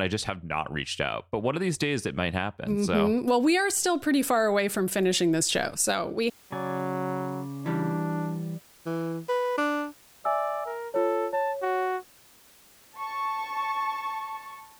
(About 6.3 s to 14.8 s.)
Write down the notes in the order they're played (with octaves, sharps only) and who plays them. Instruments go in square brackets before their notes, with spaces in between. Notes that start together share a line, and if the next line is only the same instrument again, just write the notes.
[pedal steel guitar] C#3 D5 G#5 [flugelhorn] F#3
[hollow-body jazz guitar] E3 G3 [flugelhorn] D4
[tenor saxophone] E3
B4
D4
[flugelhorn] D5 [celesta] E5 G#5 E6
[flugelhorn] A#4
[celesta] F4 C#5 [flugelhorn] A4
[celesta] C#5 [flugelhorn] A5
[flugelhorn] F#4
[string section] A5 C#6